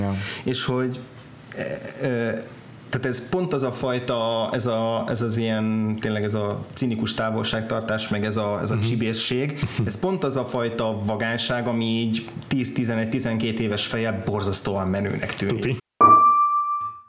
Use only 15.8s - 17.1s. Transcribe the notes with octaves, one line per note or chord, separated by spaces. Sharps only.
D6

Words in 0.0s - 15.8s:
Ja. És hogy e, e, tehát ez pont az a fajta, ez, a, ez az ilyen, tényleg ez a cinikus távolságtartás, meg ez a, ez a uh-huh. csibészség, ez pont az a fajta vagánság, ami így 10-11-12 éves feje borzasztóan menőnek tűnik.